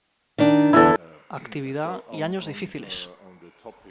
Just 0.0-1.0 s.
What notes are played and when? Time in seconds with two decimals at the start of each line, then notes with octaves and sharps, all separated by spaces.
0.38 D#3 D4
0.73 E2 D3 E4 A4